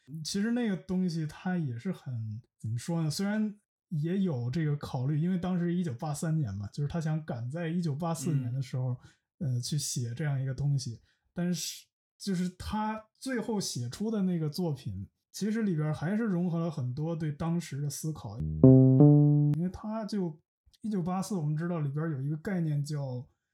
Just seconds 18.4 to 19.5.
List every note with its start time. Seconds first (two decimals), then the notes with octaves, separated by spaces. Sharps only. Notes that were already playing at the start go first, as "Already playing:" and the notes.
Already playing: D#2
18.64 C3
19.00 D3